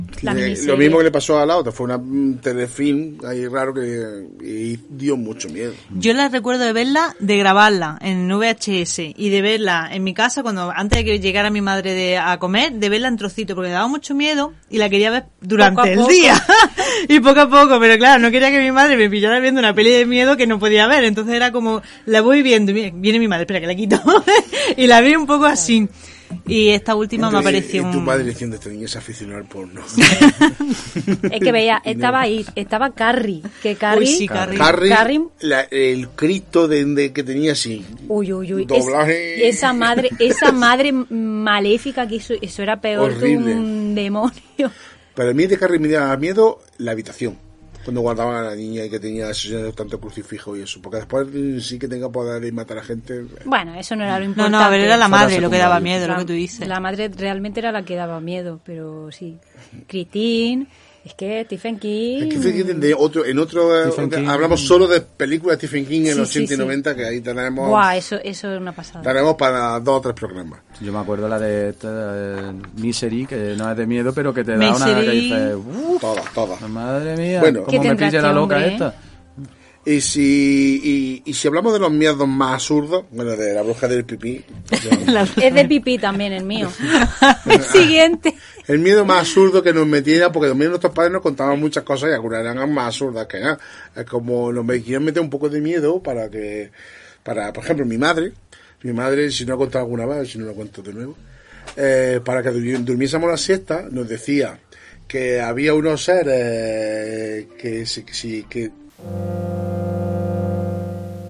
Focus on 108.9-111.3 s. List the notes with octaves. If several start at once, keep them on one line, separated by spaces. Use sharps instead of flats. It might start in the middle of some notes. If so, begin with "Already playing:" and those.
G2 F3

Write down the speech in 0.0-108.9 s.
la miniserie. lo mismo que le pasó a la otra, fue una mm, telefilm ahí raro que y dio mucho miedo. Yo la recuerdo de verla, de grabarla en VHS y de verla en mi casa cuando antes de que llegara mi madre de, a comer, de verla en trocito porque me daba mucho miedo y la quería ver durante el día. y poco a poco, pero claro, no quería que mi madre me pillara viendo una peli de miedo que no podía ver, entonces era como, la voy viendo, y viene, mi madre, espera que la quito, y la vi un poco así. Y esta última me Entonces, pareció Y tu un- madre diciendo, este niño es aficionado al porno. Es que veía, estaba ahí, estaba Carrie, que Carrie... Uy, sí, Carrie. Carrie, Carrie- la- el Cristo de, de- que tenía así. Uy, uy, uy. Doblaje. Es- esa madre, esa madre maléfica que hizo, eso era peor Horrible. que un demonio. Pero a mí de Carrie me daba miedo la habitación. Cuando guardaban a la niña y que tenía tanto crucifijo y eso. Porque después sí que tenga poder y matar a gente. Bueno, eso no era lo No, importante. no, a ver, era la madre lo que daba miedo, lo La- que tú dices. La madre realmente era la que daba miedo, pero sí. Christine, es que Stephen King... Stephen King de otro, en otro eh, Stephen King. hablamos solo de películas de Stephen King en Sí, los sí, 80 y sí. 90 que ahí tenemos Buah, eso, eso es una pasada. tenemos para dos o tres programas. Yo me acuerdo la de esta, eh, Misery, que no es de miedo, pero que te da una que Misery. dices, "Uf, Todas, todas. madre mía, Bueno. ¿Qué cómo me pilla este la loca hombre, eh? esta. Y si, y, y si hablamos de los miedos más absurdos, bueno, de la bruja del pipí, La- Es de pipí también el mío. el siguiente. el miedo más absurdo que nos metiera, porque también nuestros padres nos contaban muchas cosas y algunas eran más absurdas que nada. Es como nos me quieren meter un poco de miedo para que, para, por ejemplo, mi madre, mi madre, si no he contado alguna vez, si no lo cuento de nuevo, eh, para que durmi- durmiésemos la siesta, nos decía que había unos seres que, si, que, si- que